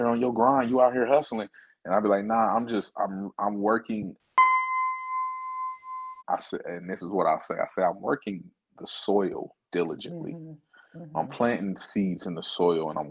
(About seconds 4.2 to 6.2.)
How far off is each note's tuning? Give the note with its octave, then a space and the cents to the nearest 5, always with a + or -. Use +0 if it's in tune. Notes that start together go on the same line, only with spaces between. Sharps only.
C6 -25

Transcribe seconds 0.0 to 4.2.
here on your grind. You out here hustling," and I'll be like, "Nah, I'm just I'm I'm working."